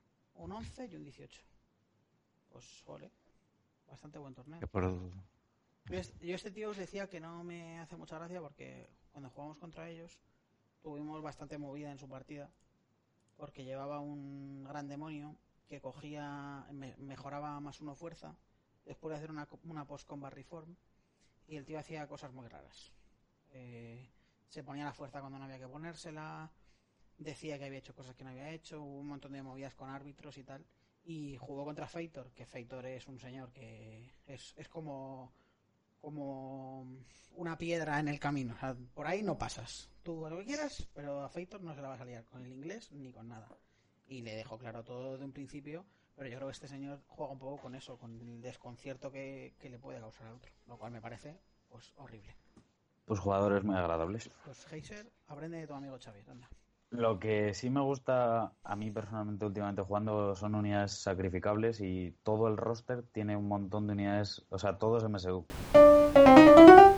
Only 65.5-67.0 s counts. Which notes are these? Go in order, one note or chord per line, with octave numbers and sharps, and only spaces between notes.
D4
C#4
C4
D#4
D4
E4
F#4
G4